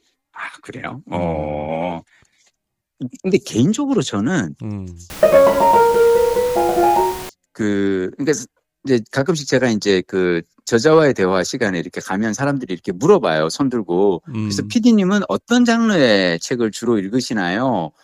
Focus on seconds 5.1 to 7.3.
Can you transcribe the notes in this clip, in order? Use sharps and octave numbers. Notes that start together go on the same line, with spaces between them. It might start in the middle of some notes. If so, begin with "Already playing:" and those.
D#5
C#4 C#5
B5
C#4
A#5
A#4 A#5
A#4
B4
B4
F4 G#5
F#5
F4
G#5
F#4 A#5